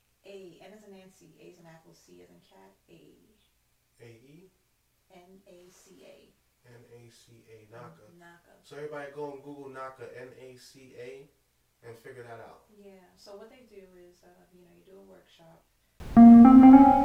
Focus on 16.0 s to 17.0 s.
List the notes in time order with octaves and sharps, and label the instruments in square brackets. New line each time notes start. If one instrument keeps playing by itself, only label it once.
[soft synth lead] A#3
C4
C4
C#4